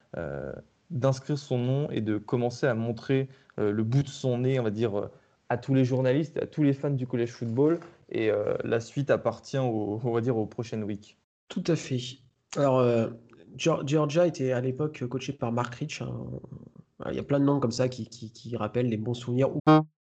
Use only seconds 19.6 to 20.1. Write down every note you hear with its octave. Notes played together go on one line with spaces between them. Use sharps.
D#3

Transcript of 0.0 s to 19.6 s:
euh, d'inscrire son nom et de commencer à montrer le bout de son nez, on va dire, à tous les journalistes, à tous les fans du collège football. Et la suite appartient, au, on va dire, aux prochaines weeks. Tout à fait. Alors, Georgia était à l'époque coaché par Mark Rich. Il y a plein de noms comme ça qui, qui, rappellent les bons souvenirs, ou